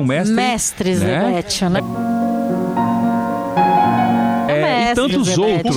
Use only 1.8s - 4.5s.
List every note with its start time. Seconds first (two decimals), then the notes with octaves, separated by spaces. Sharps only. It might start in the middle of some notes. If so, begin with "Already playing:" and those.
Already playing: A#2 F#3 C#4 C#6
1.94 A#3
2.22 C#4
2.49 F#3
2.76 A#2 A#5
3.03 A#3
3.30 C#4
3.56 F#3 G#5
3.77 F#5
3.84 A#2
3.97 F#5
4.10 A#3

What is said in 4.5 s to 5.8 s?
É, Mestre e tantos Zebetio. outros.